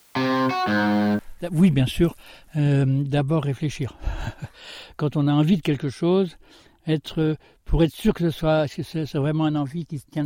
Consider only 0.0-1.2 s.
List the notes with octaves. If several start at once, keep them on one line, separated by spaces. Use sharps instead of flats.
C3
F#4
G#2